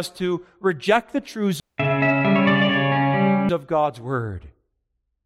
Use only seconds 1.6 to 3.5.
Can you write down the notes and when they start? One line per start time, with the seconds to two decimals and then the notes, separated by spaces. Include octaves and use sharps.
1.79 C#3 E5
2.02 C#4 E5
2.25 G3 E5
2.36 C#5
2.47 C#3 D5
2.62 D5
2.69 C#3 C#5
2.92 C#4
3.13 G3